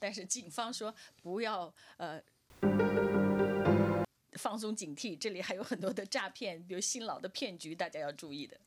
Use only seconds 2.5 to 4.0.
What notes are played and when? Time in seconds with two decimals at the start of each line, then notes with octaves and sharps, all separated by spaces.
2.63 G#1 G2 G3 G4
2.79 A#4
2.97 A#4
3.14 G#1 G2 G3 G4
3.39 G4
3.65 G#1 G#2 E3 G3 F4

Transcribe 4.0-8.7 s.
放松警惕，这里还有很多的诈骗，比如新老的骗局，大家要注意的。